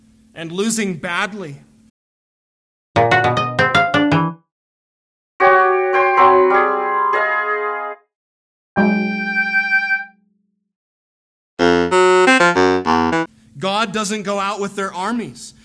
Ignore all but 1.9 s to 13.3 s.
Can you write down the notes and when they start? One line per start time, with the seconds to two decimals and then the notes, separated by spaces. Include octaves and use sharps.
2.96 A#2
3.11 F#4
3.24 B2
3.37 D#5
3.59 C4
3.75 F5
3.94 D4
4.12 E3
5.40 F#4 G4 C#5
5.93 C#5 G5 C6
6.17 F#3 C4 B5
6.50 G3 G#4
7.13 G#4 D#5 F5
8.77 F#3 G#3 G5
11.59 F2
11.92 F#3
12.27 C4
12.40 F3
12.56 F#2
12.86 E2
13.12 E3